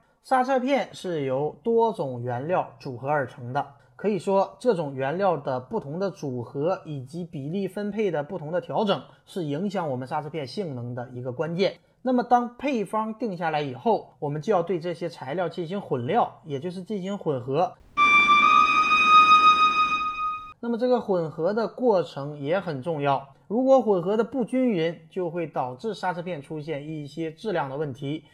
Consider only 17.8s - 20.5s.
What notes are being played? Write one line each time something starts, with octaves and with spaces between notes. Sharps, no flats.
D6
D#6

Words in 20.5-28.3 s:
那么，这个混合的过程也很重要。如果混合的不均匀，就会导致刹车片出现一些质量的问题。